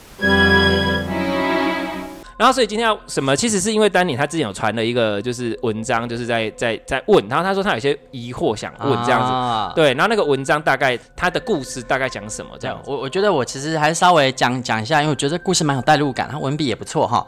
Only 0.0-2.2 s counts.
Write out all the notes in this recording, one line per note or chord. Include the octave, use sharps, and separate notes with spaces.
F2 D3 G3 B4 G#6
F#3 C#4 D#4 E4